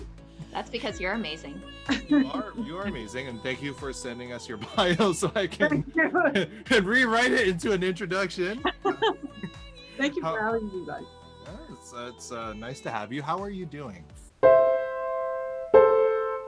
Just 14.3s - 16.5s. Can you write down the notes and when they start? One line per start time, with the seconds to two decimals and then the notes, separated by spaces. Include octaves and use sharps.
14.43 C5 E5
15.74 A4 C5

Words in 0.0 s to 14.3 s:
That's because you're amazing. you are you are amazing and thank you for sending us your bio so i can and rewrite it into an introduction Thank you for having me, guys. It's, uh, it's uh, nice to have you how are you doing